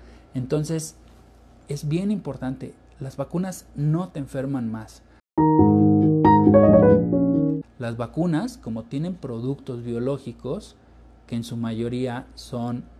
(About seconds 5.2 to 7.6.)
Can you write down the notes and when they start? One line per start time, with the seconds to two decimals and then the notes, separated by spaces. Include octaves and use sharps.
5.38 D#3 A#5
5.59 G#2
5.81 D#3
6.03 D#3
6.24 G#2 A#5
6.47 G#2
6.54 C#5
6.63 D#5
6.68 A#1
6.73 C#5
6.82 B4
6.91 A#1
7.12 C#4
7.33 D#3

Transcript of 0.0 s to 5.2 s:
Entonces, es bien importante las vacunas no te enferman más.